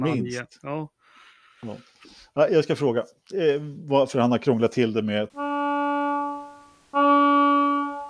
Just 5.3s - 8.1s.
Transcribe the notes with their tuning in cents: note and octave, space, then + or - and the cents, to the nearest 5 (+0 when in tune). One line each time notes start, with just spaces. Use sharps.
D4 -40
D4 -45